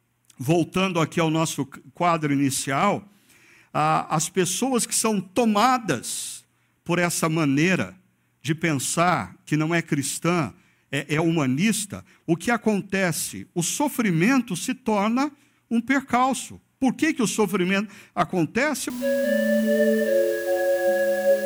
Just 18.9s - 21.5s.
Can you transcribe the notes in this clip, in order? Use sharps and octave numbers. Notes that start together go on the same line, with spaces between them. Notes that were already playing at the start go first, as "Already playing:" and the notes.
Already playing: B3
C#5
A3 D5
A4
F4 C#5
F#5
G#3
G#4